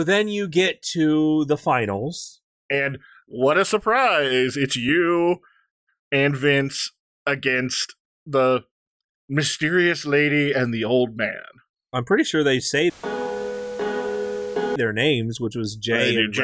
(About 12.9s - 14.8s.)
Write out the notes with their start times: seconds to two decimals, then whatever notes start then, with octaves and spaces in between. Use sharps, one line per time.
13.03 G#3 B3 G#4
13.79 G#3 B3 G#4
14.56 G#3 B3 G#4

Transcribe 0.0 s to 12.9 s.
then you get to the finals. And what a surprise! It's you and Vince against the mysterious lady and the old man. I'm pretty sure they say